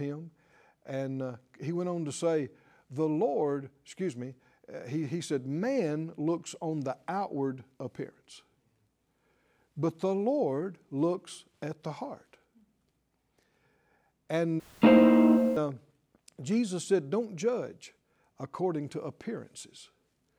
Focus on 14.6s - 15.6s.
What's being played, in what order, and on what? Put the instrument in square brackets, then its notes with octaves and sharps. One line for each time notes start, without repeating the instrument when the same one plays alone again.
[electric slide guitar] A#3 D#4 E4 A4 C5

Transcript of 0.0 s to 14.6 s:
him. And uh, he went on to say, The Lord, excuse me, uh, he, he said, Man looks on the outward appearance, but the Lord looks at the heart. And